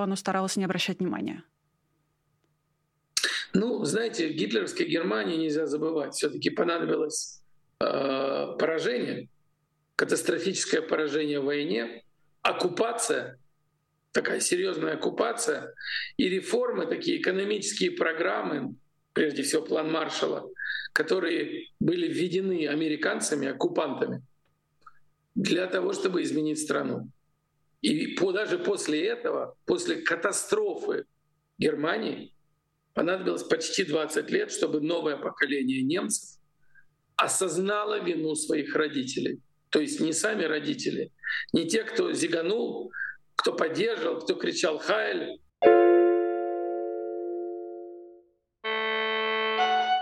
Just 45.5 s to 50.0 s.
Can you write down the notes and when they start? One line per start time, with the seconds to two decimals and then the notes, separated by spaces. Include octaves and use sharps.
45.62 F4 A4 B4 C#5 F5
48.65 A3
49.58 F#5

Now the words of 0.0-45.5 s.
оно старалось не обращать внимания? Ну, знаете, гитлеровской Германии нельзя забывать. все таки понадобилось э, поражение, катастрофическое поражение в войне, оккупация, такая серьезная оккупация и реформы, такие экономические программы, прежде всего план Маршалла, которые были введены американцами, оккупантами, для того, чтобы изменить страну. И по, даже после этого, после катастрофы Германии, понадобилось почти 20 лет, чтобы новое поколение немцев осознало вину своих родителей. То есть не сами родители, не те, кто зиганул, кто поддерживал, кто кричал «Хайль»,